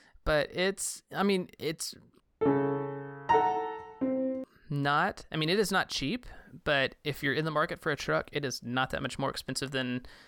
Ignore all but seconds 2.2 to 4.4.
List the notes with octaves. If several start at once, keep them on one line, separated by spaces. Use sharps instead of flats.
C#3 A4
A4 F#5 A#5
C4